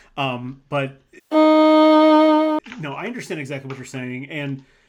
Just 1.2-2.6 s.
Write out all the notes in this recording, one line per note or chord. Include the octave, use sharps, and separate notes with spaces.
D#4